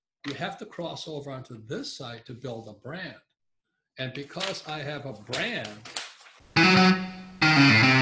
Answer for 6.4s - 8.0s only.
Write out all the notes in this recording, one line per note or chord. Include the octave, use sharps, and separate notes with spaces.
E3
F#3
F#3
D#3
C#3
A2
C3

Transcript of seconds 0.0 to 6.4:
You have to cross over onto this side to build a brand. And because I have a brand,